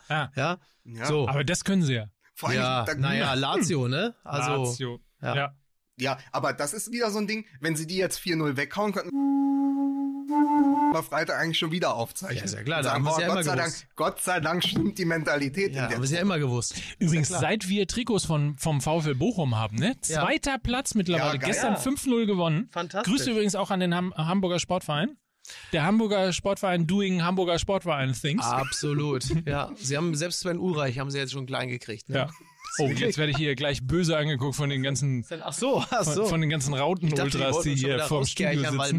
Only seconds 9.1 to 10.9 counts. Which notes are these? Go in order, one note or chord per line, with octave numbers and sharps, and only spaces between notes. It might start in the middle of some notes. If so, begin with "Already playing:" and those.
C#4
D4
D4
C#4
D4